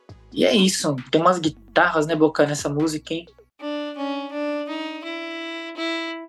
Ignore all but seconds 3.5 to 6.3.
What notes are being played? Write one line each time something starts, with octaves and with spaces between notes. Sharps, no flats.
D4
C#4
D4
D#4
E4
E4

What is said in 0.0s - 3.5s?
E é isso. Tem umas guitarras, né, Boca, nessa música, hein?